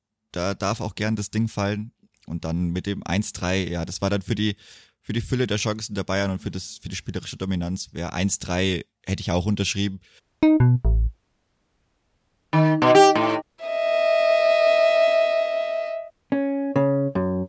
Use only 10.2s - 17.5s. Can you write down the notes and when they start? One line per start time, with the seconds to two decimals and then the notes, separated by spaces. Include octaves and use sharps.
10.43 D#4
10.60 B2
10.85 A1
12.53 D#3
12.82 B2
12.95 G4
13.15 A2
13.65 D#5 E5
16.32 C#4
16.76 C#3
17.15 F#2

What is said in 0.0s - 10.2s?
Da darf auch gern das Ding fallen. Und dann mit dem 1-3, ja, das war dann für die, für die Fülle der Chancen der Bayern und für das, für die spielerische Dominanz wäre 1-3 hätte ich auch unterschrieben,